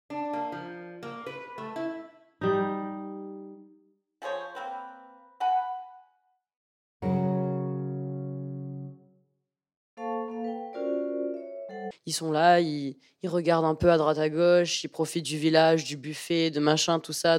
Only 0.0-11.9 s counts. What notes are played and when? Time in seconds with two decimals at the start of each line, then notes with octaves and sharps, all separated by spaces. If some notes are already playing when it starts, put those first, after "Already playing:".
0.10 D4
0.33 A#3
0.52 F3
1.03 A#3
1.26 B4
1.58 A3
1.76 E4
2.41 G3 D#4
4.22 F3 G#4 C5 C#5
4.55 A#3 C4 B4
5.40 F#5 G#5 B5
7.02 C#3 F#3 C#4 F#4 G#4 A#4
9.97 A#3 A4 C5 F5 A5 C#6
10.28 A#3 A4 F5
10.44 B4 G5
10.73 C#4 F4 F#4 A#4 C5 D5
11.34 C#5 E5
11.69 G3 A4 C5 F#5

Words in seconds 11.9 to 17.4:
ils sont là, ils, regardent un peu à droite à gauche, ils profitent du village, du buffet, de machin, tout ça.